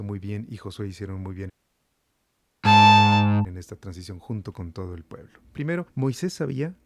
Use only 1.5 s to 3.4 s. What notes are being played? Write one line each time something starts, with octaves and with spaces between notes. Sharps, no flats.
G#2 A5